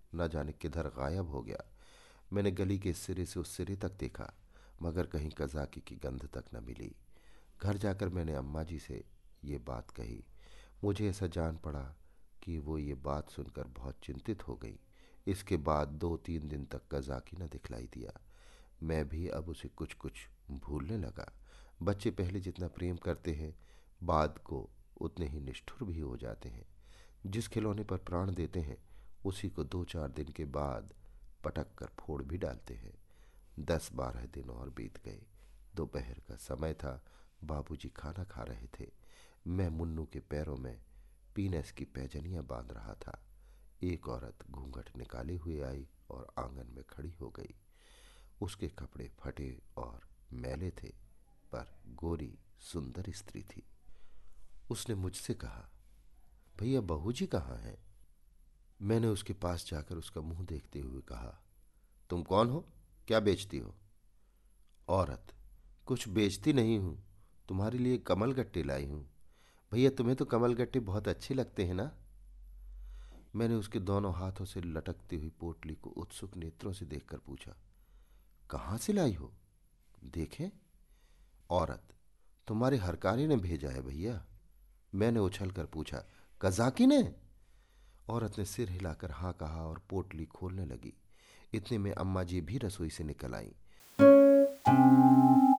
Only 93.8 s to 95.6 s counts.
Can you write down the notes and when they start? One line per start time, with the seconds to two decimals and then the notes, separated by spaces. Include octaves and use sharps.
93.99 C#4 C#5
94.67 C3 C4 C#4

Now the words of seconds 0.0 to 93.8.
न जाने किधर गायब हो गया। मैंने गली के सिरे से उस सिरे तक देखा, मगर कहीं कजाकी की गंध तक न मिली। घर जाकर मैंने अम्मा जी से ये बात कही। मुझे ऐसा जान पड़ा कि वो ये बात सुनकर बहुत चिंतित हो गई। इसके बाद दो तीन दिन तक कजाकी न दिखलाई दिया। मैं भी अब उसे कुछ कुछ भूलने लगा। बच्चे पहले जितना प्रेम करते हैं, बाद को उतने ही निष्ठुर भी हो जाते हैं। जिस खिलौने पर प्राण देते हैं, उसी को दो चार दिन के बाद पटक कर फोड़ भी डालते हैं। दस बारह दिन और बीत गए। दोपहर का समय था। बाबूजी खाना खा रहे थे। मैं मुन्नू के पैरों में पीनस की पैजनियाँ बाँध रहा था। एक औरत घूंघट निकाले हुए आई और आँगन में खड़ी हो गई। उसके कपड़े फटे और मैले थे, पर गोरी सुंदर स्त्री थी। उसने मुझसे कहा भैया बहू जी कहाँ हैं? मैंने उसके पास जाकर उसका मुँह देखते हुए कहा, तुम कौन हो? क्या बेचती हो? औरत। कुछ बेचती नहीं हूँ। तुम्हारे लिए कमल गट्टे लाई हूँ। भैया, तुम्हें तो कमल गट्टे बहुत अच्छे लगते हैं ना? मैंने उसके दोनों हाथों से लटकती हुई पोटली को उत्सुक नेत्रों से देखकर पूछा, कहाँ से लाई हो? देखें। औरत, तुम्हारे हरकारी ने भेजा है भैया। मैंने उछलकर पूछा कजाकी ने औरत ने सिर हिलाकर हाँ कहा और पोटली खोलने लगी। इतने में अम्मा जी भी रसोई से निकल आई।